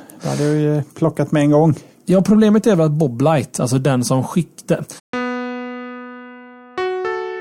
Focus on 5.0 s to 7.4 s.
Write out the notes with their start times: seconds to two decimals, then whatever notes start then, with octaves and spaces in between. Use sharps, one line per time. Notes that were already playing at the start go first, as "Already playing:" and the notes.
5.13 B3
6.78 F#4
7.05 A4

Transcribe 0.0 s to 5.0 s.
Det hade jag ju plockat med en gång. Ja, problemet är väl att Bob Light, alltså den som skickar...